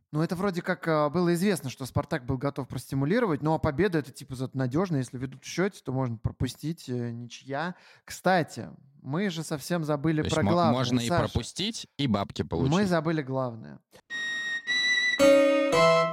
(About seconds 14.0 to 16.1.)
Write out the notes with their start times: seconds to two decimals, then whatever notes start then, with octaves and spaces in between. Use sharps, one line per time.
14.12 A#6
14.68 B6
15.20 C#4 D#4
15.73 E3 E5 C6